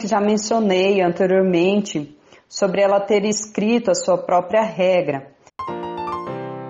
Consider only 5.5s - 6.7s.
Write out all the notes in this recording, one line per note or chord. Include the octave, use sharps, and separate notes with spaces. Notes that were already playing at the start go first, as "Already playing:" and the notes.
C6
F3 A#3 D4 A#5
A#5
A5
D6
C6
C3 E3 G3 C4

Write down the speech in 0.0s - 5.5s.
que já mencionei anteriormente sobre ela ter escrito a sua própria regra,